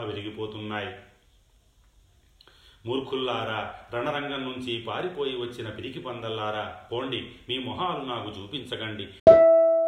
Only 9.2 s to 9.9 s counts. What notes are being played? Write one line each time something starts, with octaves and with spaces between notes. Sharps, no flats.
E5